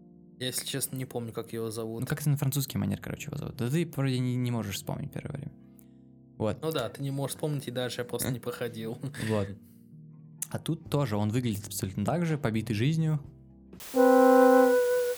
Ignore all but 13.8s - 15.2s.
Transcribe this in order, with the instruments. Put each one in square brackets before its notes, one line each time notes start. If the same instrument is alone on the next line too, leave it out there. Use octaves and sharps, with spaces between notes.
[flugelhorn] C4 [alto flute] B4